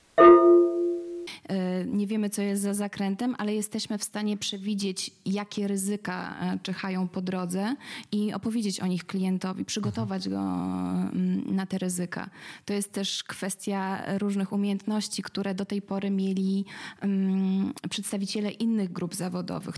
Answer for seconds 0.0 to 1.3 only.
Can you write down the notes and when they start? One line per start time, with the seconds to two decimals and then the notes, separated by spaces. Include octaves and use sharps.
0.18 F4 A4 A#4 C5 E5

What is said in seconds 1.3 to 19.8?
E, nie wiemy, co jest za zakrętem, ale jesteśmy w stanie przewidzieć, jakie ryzyka e, czyhają po drodze i opowiedzieć o nich klientowi, przygotować go mm, na te ryzyka. To jest też kwestia różnych umiejętności, które do tej pory mieli um, przedstawiciele innych grup zawodowych.